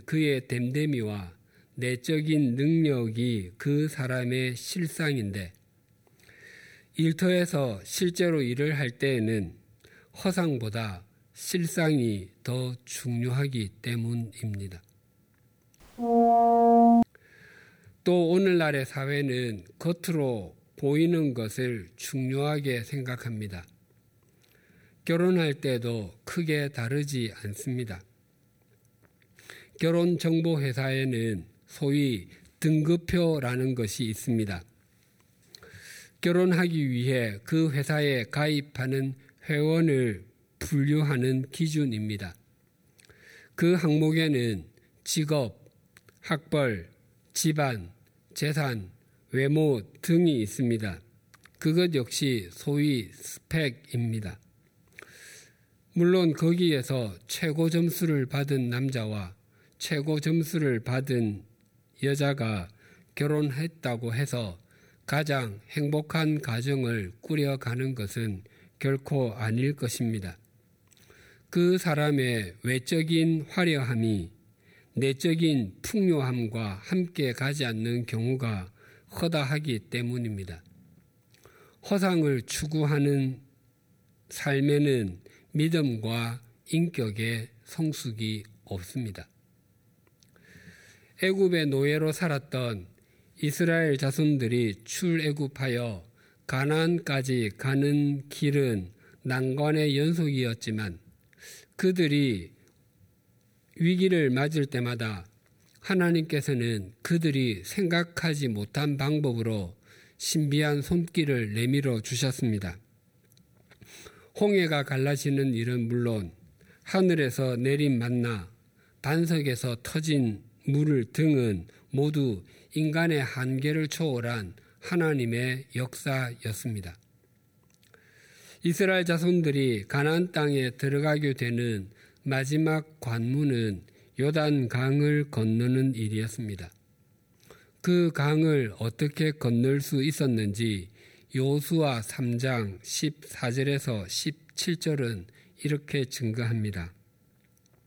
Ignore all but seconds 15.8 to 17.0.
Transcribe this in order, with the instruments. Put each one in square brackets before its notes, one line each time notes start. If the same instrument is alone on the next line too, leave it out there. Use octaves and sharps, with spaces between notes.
[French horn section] A#3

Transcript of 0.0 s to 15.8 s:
그의 댐댐이와 내적인 능력이 그 사람의 실상인데 일터에서 실제로 일을 할 때에는 허상보다 실상이 더 중요하기 때문입니다.